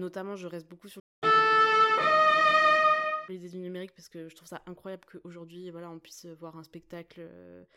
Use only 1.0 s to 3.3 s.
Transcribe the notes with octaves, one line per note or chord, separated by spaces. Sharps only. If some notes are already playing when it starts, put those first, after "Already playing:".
A4
D#5